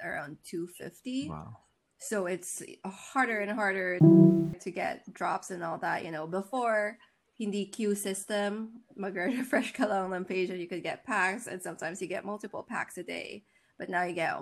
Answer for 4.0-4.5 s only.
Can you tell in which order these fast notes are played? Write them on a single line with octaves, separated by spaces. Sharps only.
D#3 E4 F#3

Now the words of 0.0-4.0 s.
around 250. Wow. So it's harder and harder